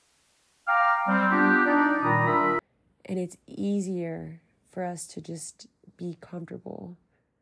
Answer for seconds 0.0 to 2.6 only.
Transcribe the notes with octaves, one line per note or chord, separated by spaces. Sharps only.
F5 G5 A#5 D6 F6
G3 C4
B3 D4 F4 G4
D4 D#4 D5
A#2 D#3 G3 A#5 B5 D#6
D4 F4 A#4 E5 B5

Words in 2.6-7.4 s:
And it's easier for us to just be comfortable